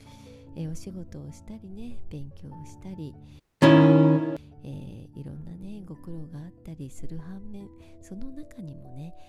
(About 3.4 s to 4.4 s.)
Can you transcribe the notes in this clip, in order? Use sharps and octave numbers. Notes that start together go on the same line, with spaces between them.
D#3 C#4 E4